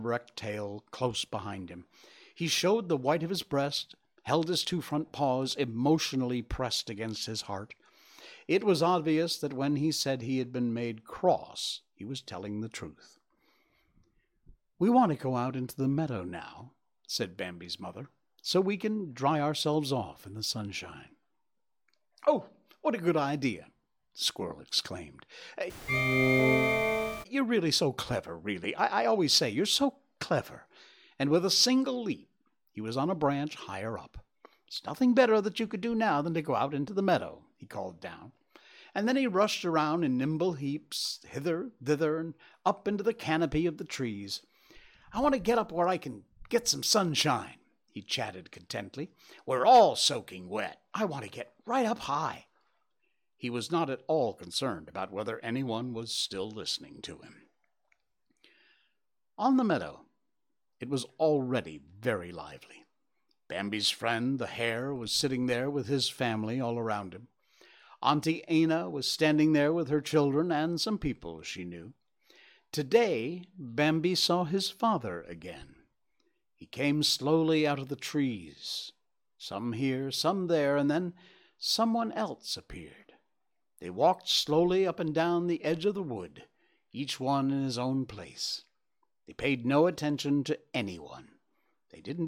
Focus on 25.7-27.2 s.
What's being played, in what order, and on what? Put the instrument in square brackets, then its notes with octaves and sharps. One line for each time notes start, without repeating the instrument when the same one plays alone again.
[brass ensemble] C3 [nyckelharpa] D#5 D6 [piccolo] C7
[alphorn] A3